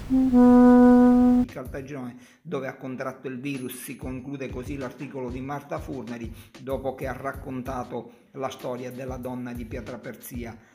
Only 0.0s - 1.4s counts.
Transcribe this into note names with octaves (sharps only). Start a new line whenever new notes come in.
C4
B3